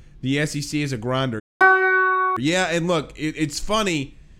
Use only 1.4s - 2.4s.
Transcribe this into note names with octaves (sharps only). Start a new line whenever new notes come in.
F#4